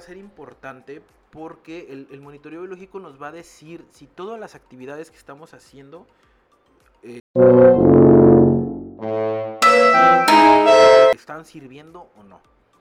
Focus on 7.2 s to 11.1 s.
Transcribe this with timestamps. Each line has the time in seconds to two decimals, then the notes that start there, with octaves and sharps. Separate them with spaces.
7.36 B2 F#3 C5
7.76 F#1 D#4 F4 A4
8.99 A2
9.62 A#3 B4 C#5 E5
9.94 E3 F3 C4 G5
10.28 G#3 D#4 E4
10.66 A4 C5 E5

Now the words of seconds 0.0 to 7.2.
a ser importante porque el, monitoreo biológico nos va a decir si todas las actividades que estamos haciendo eh,